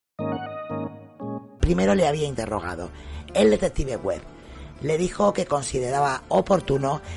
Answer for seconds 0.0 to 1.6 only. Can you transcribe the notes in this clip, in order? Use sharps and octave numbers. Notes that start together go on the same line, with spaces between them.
G#2 D#3 A#3 C#4 D#5
F#5
D#5
G#2 D#3 A#3 C#4
A#2 G#3 C#4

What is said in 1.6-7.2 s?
primero le había interrogado, el detective Webb le dijo que consideraba oportuno